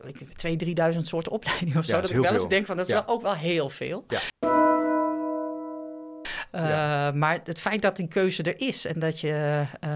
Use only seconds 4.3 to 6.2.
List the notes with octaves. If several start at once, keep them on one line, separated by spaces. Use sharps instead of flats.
D#4 B4 E5